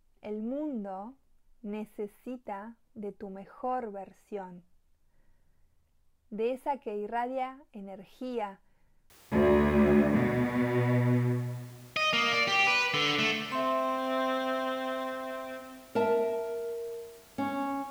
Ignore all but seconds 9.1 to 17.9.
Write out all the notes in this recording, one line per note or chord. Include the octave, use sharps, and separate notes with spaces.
D2
B2
D#5
A#3
D5
G4
B4
D3
A3
C4 E5 C6
A#4 E5 A5
C#4